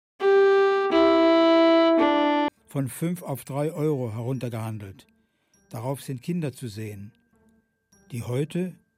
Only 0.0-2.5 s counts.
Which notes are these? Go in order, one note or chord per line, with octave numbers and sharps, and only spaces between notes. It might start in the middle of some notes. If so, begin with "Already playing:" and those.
G4
E4
D4